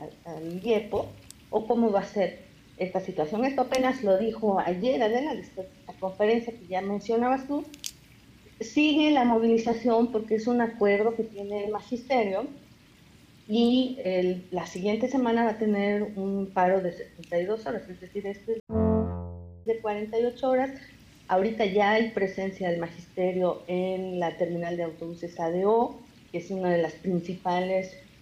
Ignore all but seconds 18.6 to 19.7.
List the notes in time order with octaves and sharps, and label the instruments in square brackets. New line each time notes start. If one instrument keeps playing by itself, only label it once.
[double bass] F2 [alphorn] A3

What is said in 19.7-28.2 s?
de 48 horas Ahorita ya hay presencia del magisterio en la terminal de autobuses ADO, que es una de las principales